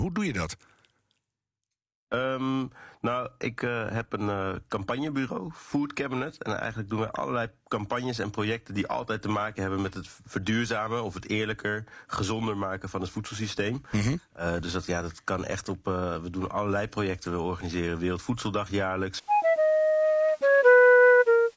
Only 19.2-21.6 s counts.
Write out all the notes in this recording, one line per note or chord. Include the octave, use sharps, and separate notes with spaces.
G#5
E5
D#5
C#5
B4
A#4